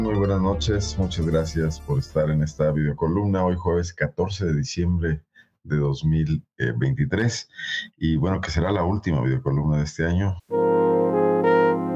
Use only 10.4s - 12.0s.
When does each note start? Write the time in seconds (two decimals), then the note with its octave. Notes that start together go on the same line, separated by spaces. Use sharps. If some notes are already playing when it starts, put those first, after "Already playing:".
10.51 G#2 F3 C4 A#4
11.13 G#4
11.44 A#4